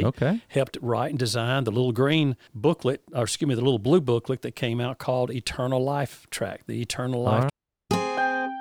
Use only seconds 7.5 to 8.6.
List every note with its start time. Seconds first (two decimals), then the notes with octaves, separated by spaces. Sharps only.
7.91 C4 G#4
8.17 G5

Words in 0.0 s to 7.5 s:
Okay. Helped write and design the little green booklet, or excuse me, the little blue booklet that came out called Eternal Life Track, the Eternal Life right.